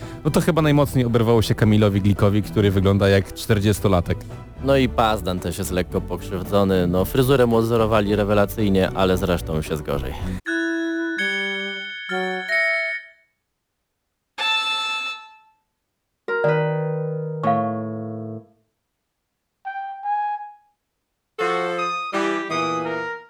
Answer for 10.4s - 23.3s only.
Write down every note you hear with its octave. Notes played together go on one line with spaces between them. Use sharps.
E4 F#6 G#6 A6
G3 G#6 C#7 G7
F#3 F6 A6
E5 A#6 C#7
A5 E6
F#4 A#4
D#3 B4 D5
A2 F5 C#6
G5
G#5
F3 F#4 A4
D#6
E3 G3 G4
E2 A#2 E3 D#6
A#4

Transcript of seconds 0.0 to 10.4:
no to chyba najmocniej oberwało się Kamilowi Glikowi, który wygląda jak 40-latek. No i Pazdan też jest lekko pokrzywdzony, no fryzurę mu odzorowali rewelacyjnie, ale zresztą już jest gorzej.